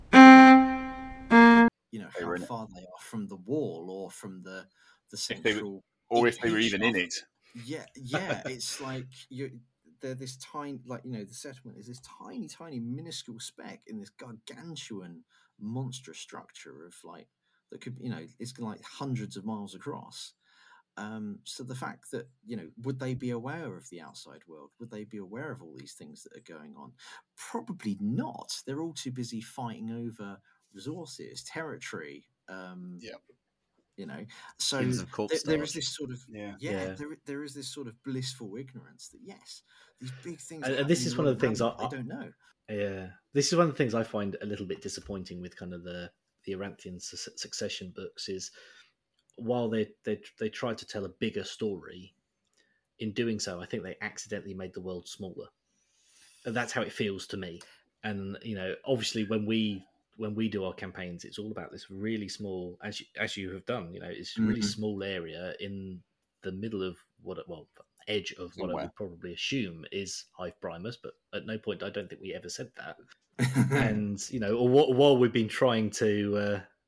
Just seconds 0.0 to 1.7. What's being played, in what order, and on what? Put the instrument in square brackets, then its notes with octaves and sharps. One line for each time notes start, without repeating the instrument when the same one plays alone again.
[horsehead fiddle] C4
A#3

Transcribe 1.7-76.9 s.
you know, how in it. far they are from the wall or from the the If were- central. Or if they were even in it. Yeah, yeah, it's like you. They're this tiny, like you know, the settlement is this tiny, tiny, minuscule speck in this gargantuan, monstrous structure of like that could, you know, it's like hundreds of miles across. Um, so the fact that you know, would they be aware of the outside world? Would they be aware of all these things that are going on? Probably not. They're all too busy fighting over resources, territory. Um, Yeah. You know, so Skins there- there is this sort of Yeah. yeah, Yeah. There, there is this sort of blissful ignorance that yes, these big things. And- and this is one of the things around I- don't know. Yeah, this is one of the things I find a little bit disappointing with kind of the the Aranthian su- succession books is while they they they try to tell a bigger story, in doing so, I think they accidentally made the world smaller. And that's how it feels to me. And you know, obviously, when we when we do our campaigns, it's all about this really small, as you, as you have done. You know, it's a really Mhm. small area in the middle of what well edge of what I would probably assume is Hive Primus, but at no point I don't think we ever said that. and you know, or wh- while we've been trying to uh,